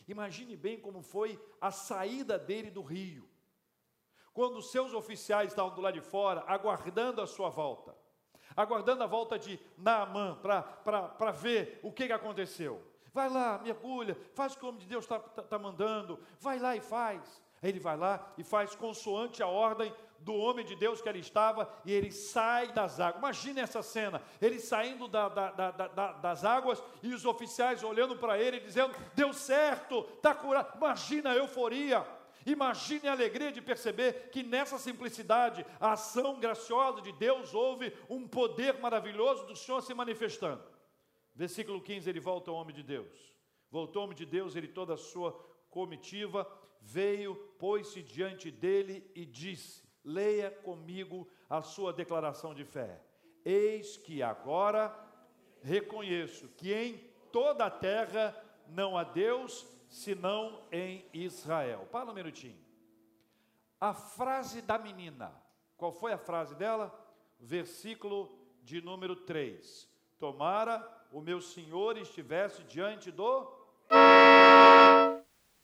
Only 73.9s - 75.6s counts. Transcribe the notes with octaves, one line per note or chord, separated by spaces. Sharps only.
C#4 A#4 E5